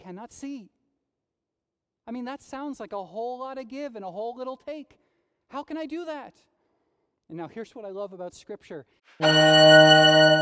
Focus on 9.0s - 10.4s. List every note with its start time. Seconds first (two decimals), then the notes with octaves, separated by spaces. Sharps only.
9.22 D#3 D#5 F#6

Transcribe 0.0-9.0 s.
cannot see? I mean, that sounds like a whole lot of give and a whole little take. How can I do that? And now here's what I love about Scripture